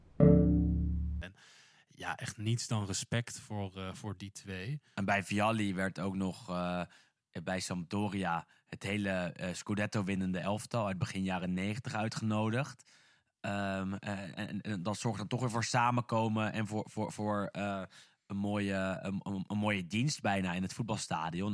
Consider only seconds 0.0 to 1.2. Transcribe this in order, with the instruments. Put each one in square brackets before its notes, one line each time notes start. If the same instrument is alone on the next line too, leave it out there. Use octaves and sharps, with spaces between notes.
[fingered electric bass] D1 F3 C4 [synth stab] D3